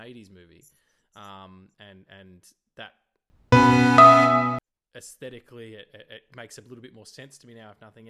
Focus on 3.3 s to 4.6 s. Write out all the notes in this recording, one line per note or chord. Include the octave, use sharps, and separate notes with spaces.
B2 B3 C#4 B4 G#5
E5 D#6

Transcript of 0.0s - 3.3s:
'80s movie, um, and and that